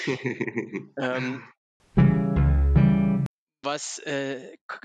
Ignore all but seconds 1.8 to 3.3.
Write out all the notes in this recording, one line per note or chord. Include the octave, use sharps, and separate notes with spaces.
C#3 E3 G3
C#2
C#3 E3 G3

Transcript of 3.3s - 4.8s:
was, äh,